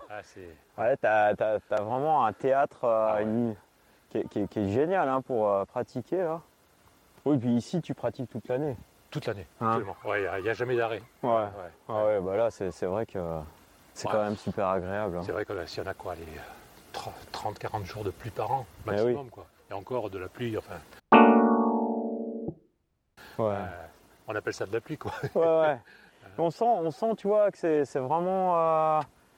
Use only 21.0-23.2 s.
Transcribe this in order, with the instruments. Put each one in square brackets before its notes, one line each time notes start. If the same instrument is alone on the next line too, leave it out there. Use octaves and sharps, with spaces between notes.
[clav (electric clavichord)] A3 A#3 C#4 D4 F#4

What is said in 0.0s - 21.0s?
Ah, Ouais, t'as as, vraiment un théâtre euh, Ah ouais. une- qui, est, qui est- qui est génial hein, pour euh, pratiquer là. Oui, puis ici tu pratiques toute l'année. toute l'année. Hein. Ouais, il n'y a, jamais d'arrêt. Ouais. Ouais. Ah ouais, bah là c'est vrai que c'est quand même super agréable. hein. C'est vrai que s'il y en a quoi, les 30-40 jours de pluie par an, Eh maximum, quoi. Et encore de la pluie, enfin,